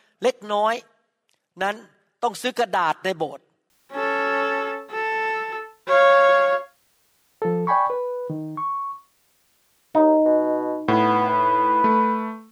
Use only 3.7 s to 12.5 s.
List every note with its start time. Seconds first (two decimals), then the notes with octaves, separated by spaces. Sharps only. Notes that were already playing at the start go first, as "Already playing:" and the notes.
3.92 C#4 A4
4.90 A4
5.87 C#5 F5
7.42 F3 A4
7.67 D5 G5 G#5 B5 C#6
7.90 B4
8.30 D#3
8.57 C#6
9.95 D#2 D#4
10.25 B2
10.88 A2 B3
11.30 B4
11.84 A3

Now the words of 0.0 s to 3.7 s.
เล็กน้อยนั้นต้องซื้อกระดาษในโบสถ์